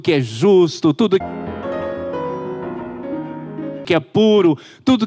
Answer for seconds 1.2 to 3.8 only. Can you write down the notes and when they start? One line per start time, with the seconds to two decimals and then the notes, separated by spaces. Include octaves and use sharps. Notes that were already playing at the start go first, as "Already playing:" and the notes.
Already playing: F1 F2 F5
1.30 G#3
1.46 F1
1.63 F3 C#5
1.72 D#5
1.79 F1 C#5
1.96 F1
2.12 D#3 B4
2.29 F#3
2.45 F#3
2.62 B1 F4
2.79 B1
2.96 B1
3.03 C#4
3.12 D#3 D#4
3.28 D#3
3.46 G#3
3.58 D#4
3.62 C#4